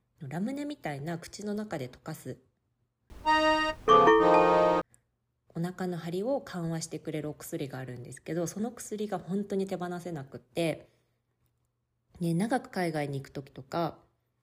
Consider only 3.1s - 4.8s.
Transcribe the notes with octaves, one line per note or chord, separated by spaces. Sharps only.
D#4 A#5
C#3 F3 B3 A4 C#6 D6
E4 A4 C#6
D#3 F3 D#4
A5